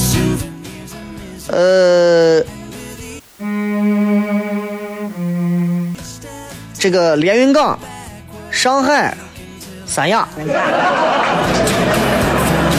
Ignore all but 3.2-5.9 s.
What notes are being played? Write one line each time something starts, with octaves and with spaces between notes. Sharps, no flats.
G#3
F3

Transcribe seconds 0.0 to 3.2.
呃，